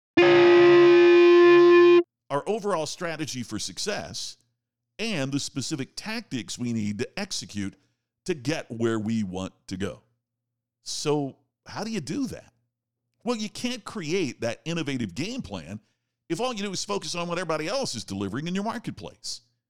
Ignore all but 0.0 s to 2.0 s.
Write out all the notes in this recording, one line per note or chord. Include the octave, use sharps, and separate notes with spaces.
F4 C#5